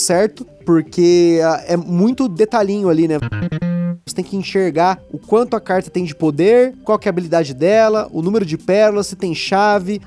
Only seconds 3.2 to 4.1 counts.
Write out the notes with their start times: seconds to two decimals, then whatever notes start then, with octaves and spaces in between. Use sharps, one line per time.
3.22 A#2
3.32 G#2
3.42 F3
3.52 D#3
3.62 F3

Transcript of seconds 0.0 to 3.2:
certo. Porque é muito detalhinho ali, né?